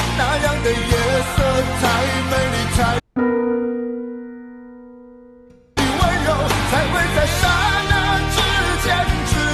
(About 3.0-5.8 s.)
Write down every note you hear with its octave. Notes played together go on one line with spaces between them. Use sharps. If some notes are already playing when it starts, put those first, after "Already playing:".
B3 A#4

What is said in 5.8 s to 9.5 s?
温柔，才会在刹那之间只